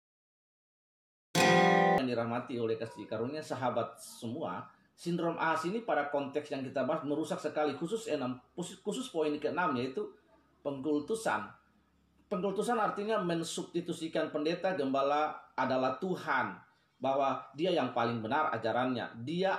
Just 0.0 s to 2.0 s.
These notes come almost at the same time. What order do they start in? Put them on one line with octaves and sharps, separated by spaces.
F3 B3 G3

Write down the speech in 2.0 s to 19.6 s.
yang dirahmati oleh kasih karunia sahabat semua, sindrom AS ini pada konteks yang kita bahas merusak sekali khusus enam khusus poin ke-6 yaitu pengkultusan. Pengkultusan artinya mensubstitusikan pendeta gembala adalah Tuhan bahwa dia yang paling benar ajarannya. Dia